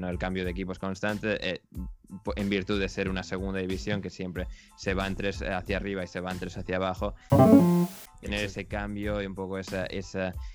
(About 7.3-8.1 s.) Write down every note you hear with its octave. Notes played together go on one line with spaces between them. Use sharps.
C#3
C3
A3
C#4
F3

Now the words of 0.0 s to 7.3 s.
¿no? El cambio de equipos constante, eh, en virtud de ser una segunda división que siempre se van tres hacia arriba y se van tres hacia abajo,